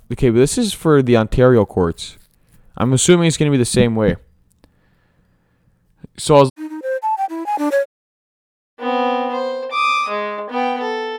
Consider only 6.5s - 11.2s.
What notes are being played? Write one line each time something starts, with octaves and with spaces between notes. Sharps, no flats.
D#4
D#4
C5
A5
G5
E4
G#5
D4
C#5
B3 C4
C5
D6 D#6
G#3
B3 G5
A4